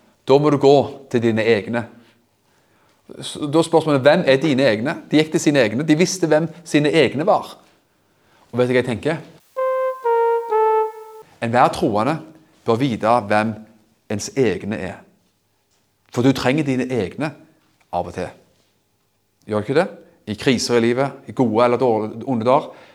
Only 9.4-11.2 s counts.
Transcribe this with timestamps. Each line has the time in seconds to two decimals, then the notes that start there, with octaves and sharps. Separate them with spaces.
9.57 C5
10.05 A#4
10.51 A4